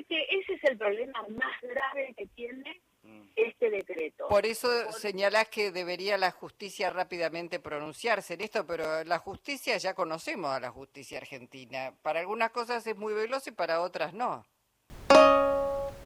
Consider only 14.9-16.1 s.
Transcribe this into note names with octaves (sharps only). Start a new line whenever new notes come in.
C#4 D#5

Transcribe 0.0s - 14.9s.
que ese es el problema más grave que tiene por eso señalás que debería la justicia rápidamente pronunciarse en esto, pero la justicia ya conocemos a la justicia argentina. Para algunas cosas es muy veloz y para otras no.